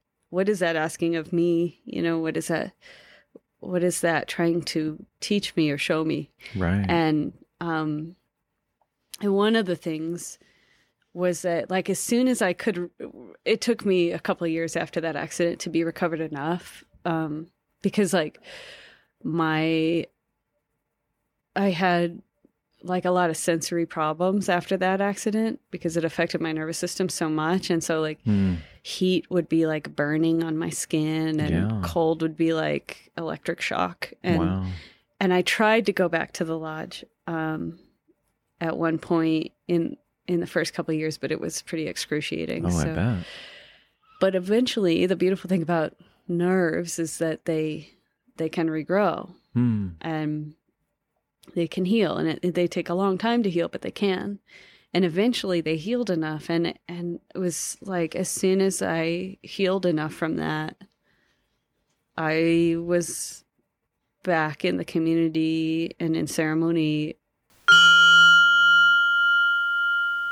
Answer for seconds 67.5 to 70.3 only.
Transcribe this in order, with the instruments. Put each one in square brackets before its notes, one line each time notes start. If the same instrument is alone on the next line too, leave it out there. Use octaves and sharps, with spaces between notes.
[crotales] F6 F#7